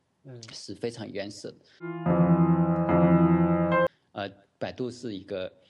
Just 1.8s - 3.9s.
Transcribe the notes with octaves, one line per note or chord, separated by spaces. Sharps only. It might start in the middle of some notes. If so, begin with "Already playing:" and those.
Already playing: E3 F4
F2 E3
F2 E3
C5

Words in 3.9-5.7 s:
呃，百度是一个